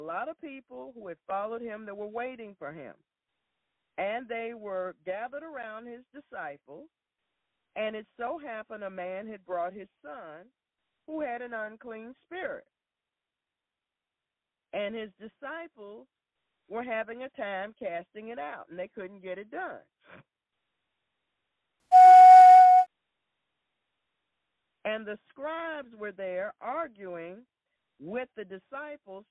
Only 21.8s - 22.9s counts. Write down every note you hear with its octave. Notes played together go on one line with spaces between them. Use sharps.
F#5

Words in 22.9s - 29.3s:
And the scribes were there arguing with the disciples,